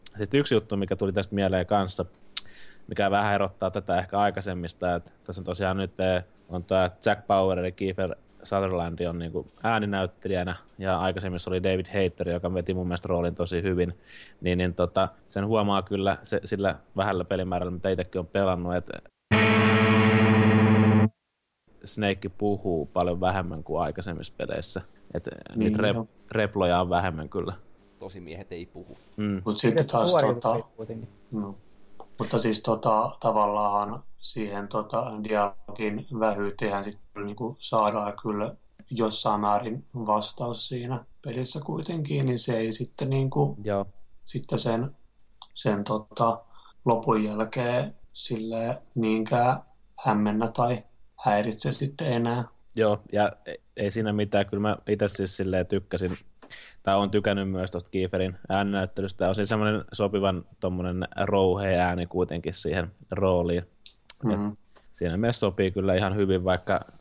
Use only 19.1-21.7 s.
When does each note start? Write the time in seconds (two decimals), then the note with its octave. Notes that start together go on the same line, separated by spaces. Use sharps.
19.32 G#2 A3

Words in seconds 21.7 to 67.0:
Snake puhuu paljon vähemmän kuin aikaisemmissa peleissä. Että niin, niitä rep, reploja on vähemmän kyllä. Tosi miehet ei puhu. Mm. Mutta sitten taas tota, no. Mutta siis tota, tavallaan siihen tota, dialogin vähyyteen sitten niin saadaan kyllä jossain määrin vastaus siinä pelissä kuitenkin, niin se ei sitten, niin kuin, Joo. sitten sen, sen tota, lopun jälkeen sille niinkään hämmennä tai häiritse sitten enää. Joo, ja ei siinä mitään. Kyllä mä itse siis silleen tykkäsin, tai on tykännyt myös tuosta Kieferin ääninäyttelystä. On siis semmoinen sopivan tommonen rouhea ääni kuitenkin siihen rooliin. Mm-hmm. Siinä mielessä sopii kyllä ihan hyvin, vaikka